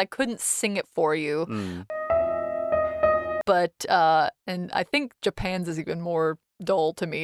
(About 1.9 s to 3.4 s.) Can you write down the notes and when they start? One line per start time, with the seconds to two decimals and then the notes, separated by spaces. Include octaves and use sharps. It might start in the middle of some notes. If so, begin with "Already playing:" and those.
Already playing: D#5
2.10 E5
2.72 D#5
3.03 D#5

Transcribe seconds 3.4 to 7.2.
but uh and I think Japan's is even more dull to me.